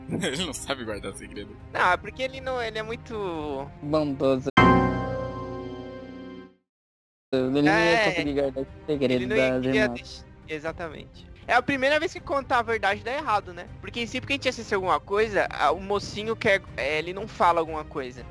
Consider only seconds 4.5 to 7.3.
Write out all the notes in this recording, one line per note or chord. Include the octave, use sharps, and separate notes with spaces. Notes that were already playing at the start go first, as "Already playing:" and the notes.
A#1 F#2 B2 C4 C6 G6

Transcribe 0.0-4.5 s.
ele não sabe guardar segredo. Não, é porque ele não. Ele é muito. Bondoso.